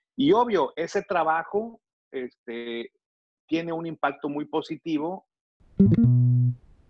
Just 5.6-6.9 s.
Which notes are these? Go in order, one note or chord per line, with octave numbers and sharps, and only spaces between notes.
G3
A2
E3
A#3
B2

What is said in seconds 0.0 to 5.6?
Y obvio, ese trabajo este, tiene un impacto muy positivo